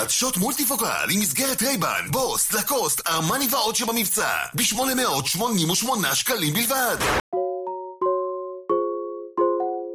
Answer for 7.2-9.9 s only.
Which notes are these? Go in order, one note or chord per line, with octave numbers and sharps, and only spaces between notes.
F#4 C#5 F5
A#5
F#4 C#5 C6
F4 G#4 C5 C#6
F4 G#4 C5 C6
F#5